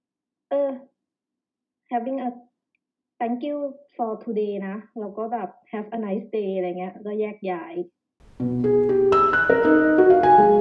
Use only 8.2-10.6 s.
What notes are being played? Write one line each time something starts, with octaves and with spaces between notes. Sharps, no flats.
B2
G#4
G4
E6
F#6
A#4
D#4
F#4
F5
G#5
G#3